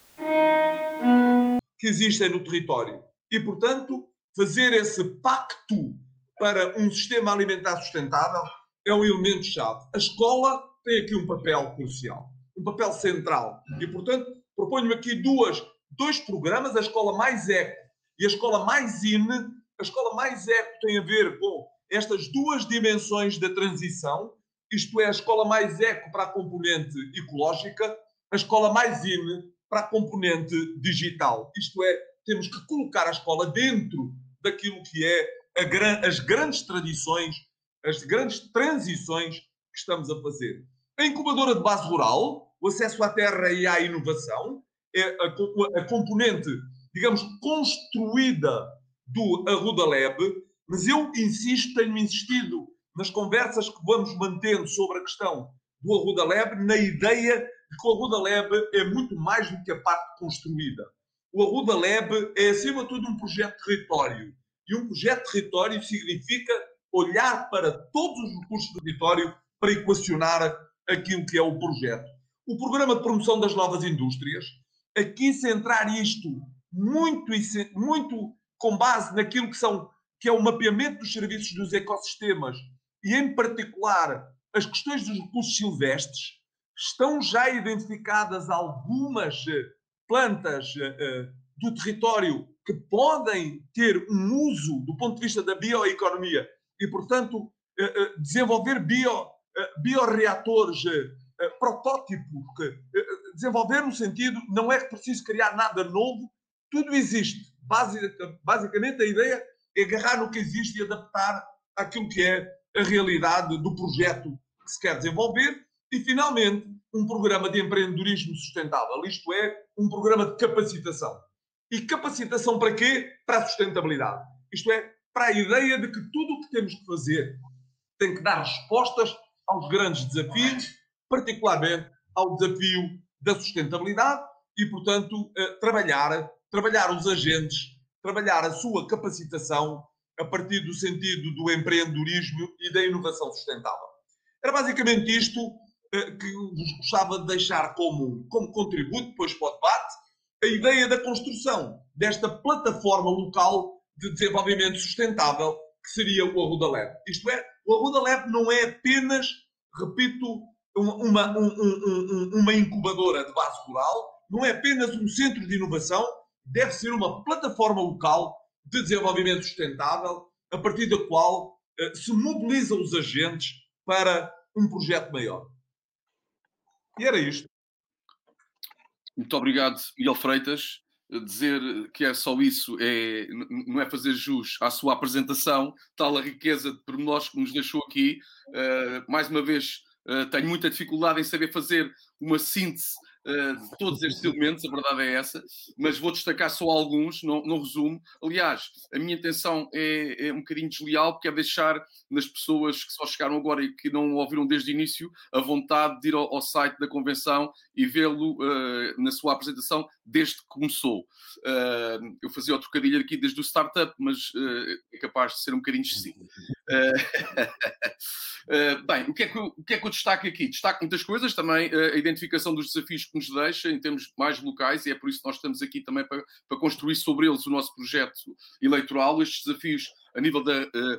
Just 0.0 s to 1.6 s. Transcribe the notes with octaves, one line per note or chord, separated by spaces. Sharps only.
D#4
B3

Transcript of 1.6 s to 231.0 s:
que existem no território. E, portanto, fazer esse pacto para um sistema alimentar sustentável é um elemento-chave. A escola tem aqui um papel crucial, um papel central. E, portanto, proponho aqui duas, dois programas, a Escola Mais Eco e a escola mais in, a escola mais eco tem a ver com estas duas dimensões da transição, isto é, a escola mais eco para a componente ecológica, a escola mais in para a componente digital. Isto é, temos que colocar a escola dentro daquilo que é gran, as grandes tradições, as grandes transições que estamos a fazer. A incubadora de base rural, o acesso à terra e à inovação, é a, a componente digamos, construída do Arruda Lab, mas eu insisto, tenho insistido nas conversas que vamos mantendo sobre a questão do Arruda Lab, na ideia de que o Arruda Lab é muito mais do que a parte construída. O Arruda Lab é, acima de tudo, um projeto de território. E um projeto de território significa olhar para todos os recursos do território para equacionar aquilo que é o projeto. O Programa de Promoção das Novas Indústrias, aqui centrar isto muito, muito com base naquilo que, são, que é o mapeamento dos serviços dos ecossistemas e, em particular, as questões dos recursos silvestres, estão já identificadas algumas eh, plantas uh, do território que podem ter um uso do ponto de vista da bioeconomia e, portanto, desenvolver bio, bioreatores protótipos, desenvolver no sentido, não é preciso criar nada novo, tudo existe. Basicamente, a ideia é agarrar no que existe e adaptar aquilo que é a realidade do projeto que se quer desenvolver e, finalmente, um programa de empreendedorismo sustentável, isto é, um programa de capacitação. E capacitação para quê? Para a sustentabilidade. Isto é, para a ideia de que tudo o que temos que fazer tem que dar respostas aos grandes desafios, particularmente ao desafio da sustentabilidade e, portanto, eh, trabalhar, trabalhar os agentes, trabalhar a sua capacitação a partir do sentido do empreendedorismo e da inovação sustentável. Era basicamente isto que vos gostava de deixar como, como contributo depois para o debate, a ideia da construção desta plataforma local de desenvolvimento sustentável que seria o Arruda Lab. Isto é, o Arruda Lab não é apenas, repito, uma, um, um, uma incubadora de base rural, não é apenas um centro de inovação, deve ser uma plataforma local de desenvolvimento sustentável, a partir da qual uh, se mobilizam os agentes para um projeto maior. E era isto. Muito obrigado, Miguel Freitas. Dizer que é só isso é, não é fazer jus à sua apresentação, tal a riqueza de pormenores que nos deixou aqui. Uh, mais uma vez, uh, tenho muita dificuldade em saber fazer uma síntese todos estes elementos, a verdade é essa, mas vou destacar só alguns, não, não resumo. Aliás, a minha intenção é, é, um bocadinho desleal, porque é deixar nas pessoas que só chegaram agora e que não ouviram desde o início a vontade de ir ao, ao site da convenção e vê-lo uh, na sua apresentação desde que começou. Uh, eu fazia o trocadilho aqui desde o startup, mas uh, é capaz de ser um bocadinho excessivo. bem, o que, é que eu, o que é que eu destaco aqui? Destaco muitas coisas, também a identificação dos desafios que nos deixa em termos mais locais, e é por isso que nós estamos aqui também para, para construir sobre eles o nosso projeto eleitoral, estes desafios a nível da,